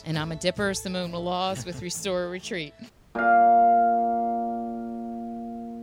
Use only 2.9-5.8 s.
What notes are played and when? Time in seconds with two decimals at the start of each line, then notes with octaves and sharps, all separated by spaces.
3.15 A#2 F5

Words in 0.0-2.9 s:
And I'm a dipper, Simone Laws with Restore Retreat.